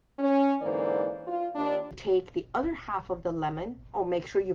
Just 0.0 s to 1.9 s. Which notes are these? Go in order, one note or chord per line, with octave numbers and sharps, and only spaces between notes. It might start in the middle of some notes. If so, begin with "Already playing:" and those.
C#4
G#2 D3 E3 A#3 C5 D5
F4
D#2 D4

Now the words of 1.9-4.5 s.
take the other half of the lemon, or make sure you